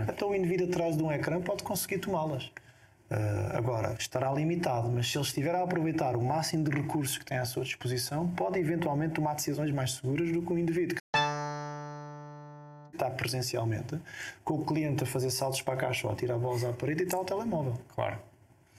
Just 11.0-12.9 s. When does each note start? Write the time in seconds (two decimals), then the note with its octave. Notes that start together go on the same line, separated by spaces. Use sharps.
11.14 D3 A5